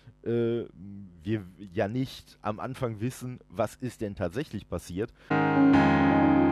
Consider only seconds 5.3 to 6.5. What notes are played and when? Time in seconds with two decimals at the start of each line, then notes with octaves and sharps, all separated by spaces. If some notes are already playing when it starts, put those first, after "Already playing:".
Already playing: G#2 D#3 G#3 C#4
5.56 C#4
5.73 F2 D#3 G#3
5.81 C#4
5.99 C#4
6.10 D#4
6.22 D#4
6.35 F4